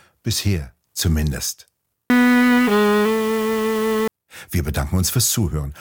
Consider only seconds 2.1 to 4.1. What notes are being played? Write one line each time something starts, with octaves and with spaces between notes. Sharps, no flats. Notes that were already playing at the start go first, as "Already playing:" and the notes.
Already playing: B3
G#3
A3